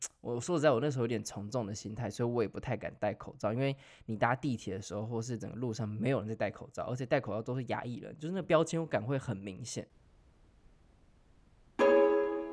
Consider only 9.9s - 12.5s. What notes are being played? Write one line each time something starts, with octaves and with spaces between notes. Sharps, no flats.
E4 G#4 C#5